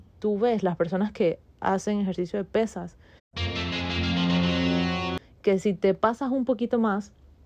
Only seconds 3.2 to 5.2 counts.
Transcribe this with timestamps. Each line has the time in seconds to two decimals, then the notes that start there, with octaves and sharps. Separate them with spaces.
3.37 F2 A#3
3.56 A3
3.73 G#3
3.90 F2 A#3
4.04 A#3
4.17 F3
4.30 F#3
4.44 F#3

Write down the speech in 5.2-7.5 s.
que si te pasas un poquito más